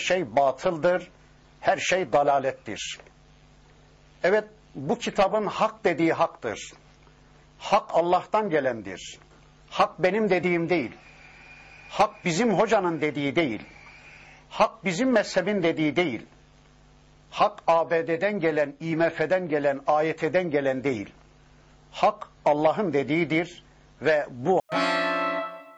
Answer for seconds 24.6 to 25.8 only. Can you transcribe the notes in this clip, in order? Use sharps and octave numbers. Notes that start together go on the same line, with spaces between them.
F3 C#4 D4 E5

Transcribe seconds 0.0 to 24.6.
şey batıldır, her şey dalalettir. Evet, bu kitabın hak dediği haktır. Hak Allah'tan gelendir. Hak benim dediğim değil. Hak bizim hocanın dediği değil. Hak bizim mezhebin dediği değil. Hak ABD'den gelen, IMF'den gelen, AYT'den gelen değil. Hak Allah'ın dediğidir ve bu